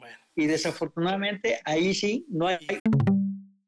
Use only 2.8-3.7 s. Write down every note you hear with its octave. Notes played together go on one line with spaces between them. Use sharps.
A3
C#3
A2
G3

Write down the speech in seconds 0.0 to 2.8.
Y desafortunadamente ahí sí no hay